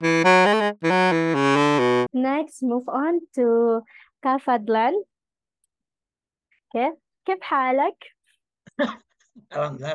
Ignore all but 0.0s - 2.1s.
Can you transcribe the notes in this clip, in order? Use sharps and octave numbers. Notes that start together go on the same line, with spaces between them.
E3
F#3
G#3
A3
G#3
E3
F#3
E3
C#3
D3
B2